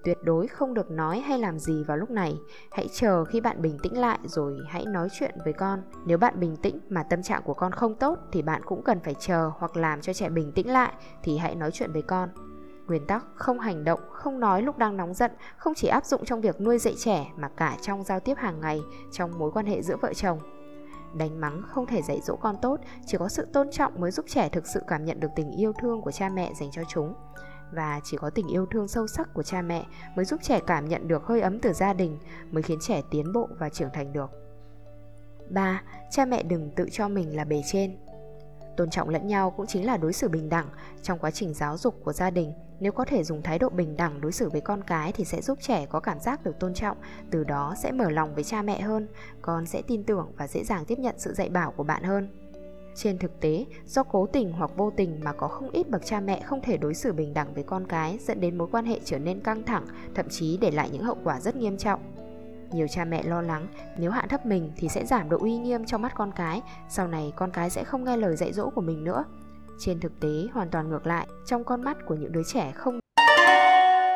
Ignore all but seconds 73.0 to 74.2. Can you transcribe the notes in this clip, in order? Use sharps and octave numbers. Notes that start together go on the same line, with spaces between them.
A#5
D5
F4
F#4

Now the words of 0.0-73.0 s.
tuyệt đối không được nói hay làm gì vào lúc này. Hãy chờ khi bạn bình tĩnh lại rồi hãy nói chuyện với con. Nếu bạn bình tĩnh mà tâm trạng của con không tốt thì bạn cũng cần phải chờ hoặc làm cho trẻ bình tĩnh lại thì hãy nói chuyện với con. Nguyên tắc không hành động, không nói lúc đang nóng giận không chỉ áp dụng trong việc nuôi dạy trẻ mà cả trong giao tiếp hàng ngày, trong mối quan hệ giữa vợ chồng. Đánh mắng không thể dạy dỗ con tốt, chỉ có sự tôn trọng mới giúp trẻ thực sự cảm nhận được tình yêu thương của cha mẹ dành cho chúng. Và chỉ có tình yêu thương sâu sắc của cha mẹ mới giúp trẻ cảm nhận được hơi ấm từ gia đình, mới khiến trẻ tiến bộ và trưởng thành được. 3. Cha mẹ đừng tự cho mình là bề trên. Tôn trọng lẫn nhau cũng chính là đối xử bình đẳng trong quá trình giáo dục của gia đình nếu có thể dùng thái độ bình đẳng đối xử với con cái thì sẽ giúp trẻ có cảm giác được tôn trọng, từ đó sẽ mở lòng với cha mẹ hơn, con sẽ tin tưởng và dễ dàng tiếp nhận sự dạy bảo của bạn hơn. Trên thực tế, do cố tình hoặc vô tình mà có không ít bậc cha mẹ không thể đối xử bình đẳng với con cái dẫn đến mối quan hệ trở nên căng thẳng, thậm chí để lại những hậu quả rất nghiêm trọng. Nhiều cha mẹ lo lắng nếu hạ thấp mình thì sẽ giảm độ uy nghiêm trong mắt con cái, sau này con cái sẽ không nghe lời dạy dỗ của mình nữa. Trên thực tế hoàn toàn ngược lại, trong con mắt của những đứa trẻ không